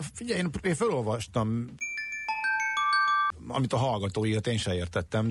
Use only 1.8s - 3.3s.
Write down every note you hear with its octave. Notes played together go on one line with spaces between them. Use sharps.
D7
A6
D7
A5
G6
C#7
D6
G6
D6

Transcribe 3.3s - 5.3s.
amit a hallgató írt, én sem értettem,